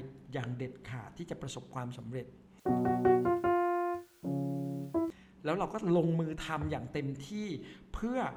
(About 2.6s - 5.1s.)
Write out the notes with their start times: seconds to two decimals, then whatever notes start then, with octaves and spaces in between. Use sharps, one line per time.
2.65 B2 F#3 F#4
2.85 F#4
3.05 F#4
3.25 F4
3.44 F4
4.23 C#3 F3
4.94 E4